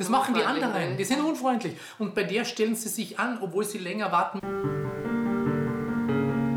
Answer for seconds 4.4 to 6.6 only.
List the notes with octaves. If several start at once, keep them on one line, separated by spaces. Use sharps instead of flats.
G3
D3
D3
A#3
G3
D3
D3
A#3
C#3
A#3